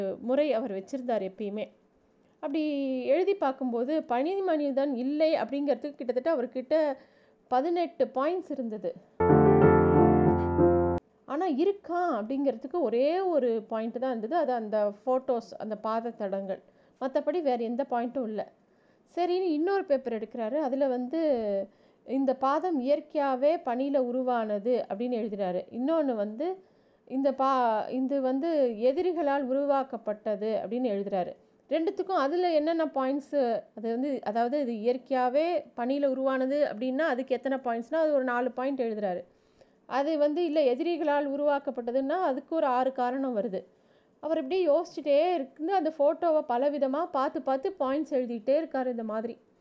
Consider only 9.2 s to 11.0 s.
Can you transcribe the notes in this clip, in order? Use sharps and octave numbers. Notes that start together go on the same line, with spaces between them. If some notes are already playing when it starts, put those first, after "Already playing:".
Already playing: F2 A4
D3 A3 F4 G4
G4
F2 A4
D3 A3 F4
F2
F3 C4 F4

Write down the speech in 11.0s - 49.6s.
ஆனால் இருக்கான் அப்படிங்கிறதுக்கு ஒரே ஒரு பாயிண்ட் தான் இருந்தது. அது அந்த ஃபோட்டோஸ் அந்த பாத தடங்கள் மற்றபடி வேறு எந்த பாயிண்ட்டும் இல்லை. சரின்னு இன்னொரு பேப்பர் எடுக்கிறாரு. அதில் வந்து இந்த பாதம் இயற்கையாகவே பனியில் உருவானது அப்படின்னு எழுதுகிறாரு இன்னொன்று வந்து இந்த பா இது வந்து எதிரிகளால் உருவாக்கப்பட்டது அப்படின்னு எழுதுகிறாரு ரெண்டுத்துக்கும் அதில் என்னென்ன பாயிண்ட்ஸு அது வந்து அதாவது இது இயற்கையாகவே பனியில் உருவானது அப்படின்னா அதுக்கு எத்தனை பாயிண்ட்ஸ்னால் அது ஒரு நாலு பாயிண்ட் எழுதுகிறாரு அது வந்து இல்லை எதிரிகளால் உருவாக்கப்பட்டதுன்னா அதுக்கு ஒரு ஆறு காரணம் வருது. அவர் இப்படியே யோசிச்சுட்டே இருந்து அந்த ஃபோட்டோவை பலவிதமாக பார்த்து பார்த்து பாயிண்ட்ஸ் எழுதிட்டே இருக்கார் இந்த மாதிரி.